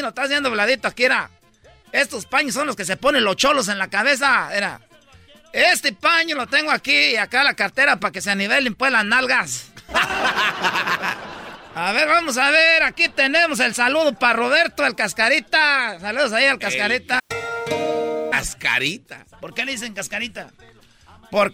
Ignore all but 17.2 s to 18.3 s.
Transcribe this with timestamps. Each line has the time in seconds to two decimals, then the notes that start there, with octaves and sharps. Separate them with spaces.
17.30 A#4 E5 F5 A#5
17.66 A#3 D#4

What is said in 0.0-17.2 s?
lo estás viendo dobladito aquí, era. Estos paños son los que se ponen los cholos en la cabeza, era. Este paño lo tengo aquí y acá la cartera para que se anivelen, pues, las nalgas. A ver, vamos a ver, aquí tenemos el saludo para Roberto, el cascarita. Saludos ahí al cascarita.